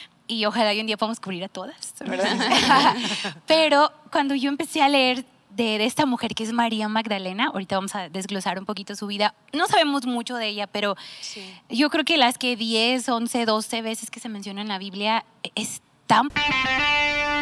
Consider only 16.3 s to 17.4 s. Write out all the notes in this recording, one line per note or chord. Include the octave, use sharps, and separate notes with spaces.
D4
C4
C4
D4